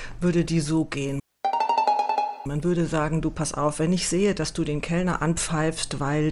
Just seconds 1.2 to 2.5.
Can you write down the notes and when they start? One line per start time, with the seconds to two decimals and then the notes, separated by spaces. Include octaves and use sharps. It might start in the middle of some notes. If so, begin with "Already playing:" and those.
1.45 G5
1.53 A#5
1.60 A5
1.69 A#5
1.78 A5
1.87 G#5
1.99 G#5
2.09 A5
2.18 G#5